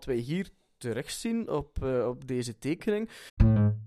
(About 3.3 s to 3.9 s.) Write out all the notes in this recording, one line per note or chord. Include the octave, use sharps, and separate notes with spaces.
A2
G#2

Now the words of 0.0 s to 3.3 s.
wij hier terugzien op, eh, op deze tekening,